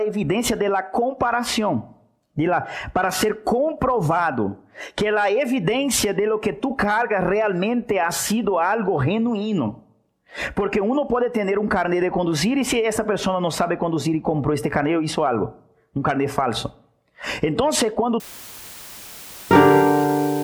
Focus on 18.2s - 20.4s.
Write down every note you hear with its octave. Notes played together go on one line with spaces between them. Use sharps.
D3 G4 A#4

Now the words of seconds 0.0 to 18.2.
evidência de la comparação, de la, para ser comprovado que a evidência de lo que tu cargas realmente ha sido algo genuíno. Porque uno pode ter um carnet de conduzir e se essa pessoa não sabe conduzir e comprou este carnet, isso algo, um carnet falso. Então, quando